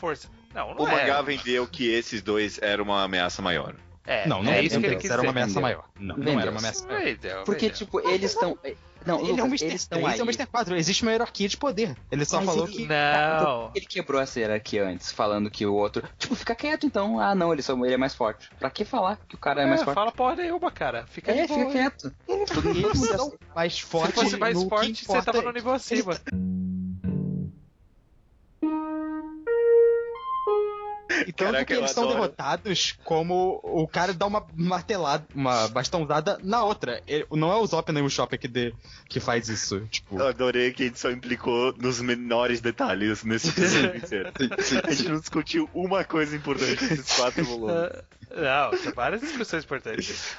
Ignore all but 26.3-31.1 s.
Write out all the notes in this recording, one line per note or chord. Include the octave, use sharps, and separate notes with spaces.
F#2
F#2 D3
D#4
A#4
C6
G#4